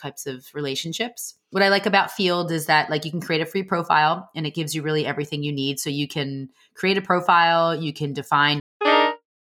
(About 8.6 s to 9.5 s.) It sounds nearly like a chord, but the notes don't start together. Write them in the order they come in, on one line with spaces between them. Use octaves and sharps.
G#4 D4 D#4 A#4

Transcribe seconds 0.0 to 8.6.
types of relationships. What I like about Feeld is that like you can create a free profile and it gives you really everything you need. So you can create a profile, you can define